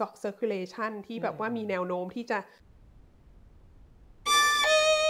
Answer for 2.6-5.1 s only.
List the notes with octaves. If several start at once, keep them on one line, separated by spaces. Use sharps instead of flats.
D6 A6
D#5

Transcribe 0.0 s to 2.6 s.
circulation ที่แบบว่ามีแนวโน้มที่จะ